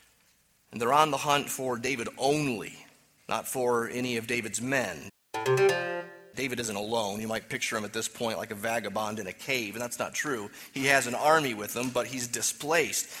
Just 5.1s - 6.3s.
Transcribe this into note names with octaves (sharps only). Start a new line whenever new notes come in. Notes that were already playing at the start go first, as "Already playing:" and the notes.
A2
C3
G3
F3